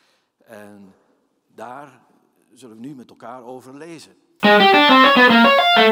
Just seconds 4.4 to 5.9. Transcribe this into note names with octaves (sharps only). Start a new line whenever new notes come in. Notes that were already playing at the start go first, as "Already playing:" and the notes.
G#3
G4
D4
C4
C#5
B3
A#3
C#5
F5
A3